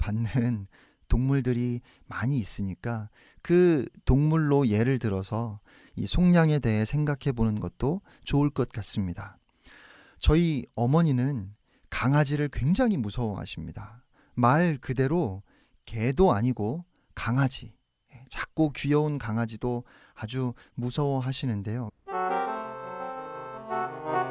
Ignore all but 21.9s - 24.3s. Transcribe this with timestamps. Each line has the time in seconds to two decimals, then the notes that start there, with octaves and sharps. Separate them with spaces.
22.08 G4
22.12 F#3 F#4 A4
22.29 C4 G4 A#4
22.46 A3 A4 C5
22.64 C3
22.82 F#3
22.99 C4
23.17 D#3
23.34 C3
23.52 A3
23.69 C3 F#4 A4
23.88 D#3
24.05 C3 D#4
24.13 F#4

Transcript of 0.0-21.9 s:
받는 동물들이 많이 있으니까 그 동물로 예를 들어서 이 속량에 대해 생각해 보는 것도 좋을 것 같습니다. 저희 어머니는 강아지를 굉장히 무서워하십니다. 말 그대로 개도 아니고 강아지. 예, 작고 귀여운 강아지도 아주 무서워하시는데요.